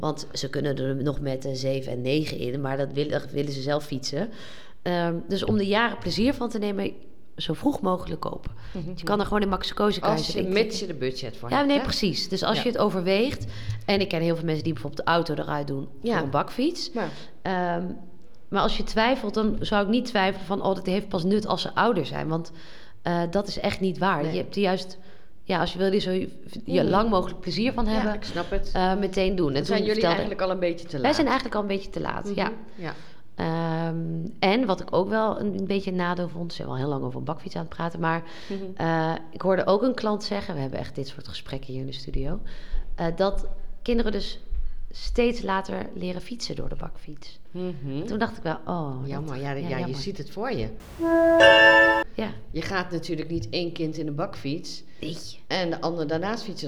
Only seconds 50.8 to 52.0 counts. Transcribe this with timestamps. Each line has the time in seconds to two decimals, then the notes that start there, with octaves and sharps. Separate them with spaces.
50.99 E4
51.40 A4 C#5 G6 A6 F7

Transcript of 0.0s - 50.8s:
Want ze kunnen er nog met een 7 en 9 in. Maar dat willen, willen ze zelf fietsen. Ehm, dus om er jaren plezier van te nemen, zo vroeg mogelijk kopen. Je kan er gewoon in Max Kozen Mhm. Als je, mits je de budget voor ja, hebt. nee, hè? precies. Dus als Ja. je het overweegt. En ik ken heel veel mensen die bijvoorbeeld de auto eruit doen Ja. voor een bakfiets. Maar, Ehm, maar als je twijfelt, dan zou ik niet twijfelen van... oh, dat heeft pas nut als ze ouder zijn. Want eh, dat is echt niet waar. Nee. Je hebt juist... Ja, als je wil, je zo je, Mhm. lang mogelijk plezier van ja, hebben... ik snap het. eh, meteen doen. En zijn jullie eigenlijk al een beetje te laat. Wij zijn eigenlijk al een beetje te laat, ja. Mhm. ja. Ehm, en wat ik ook wel een, een beetje een nadeel vond... ze zijn wel heel lang over een bakfiets aan het praten... maar Mhm. eh, ik hoorde ook een klant zeggen... we hebben echt dit soort gesprekken hier in de studio... eh, dat kinderen dus steeds later leren fietsen door de bakfiets. Mhm. Toen dacht ik wel, oh... dat- Jammer, ja, ja, je ziet het voor je.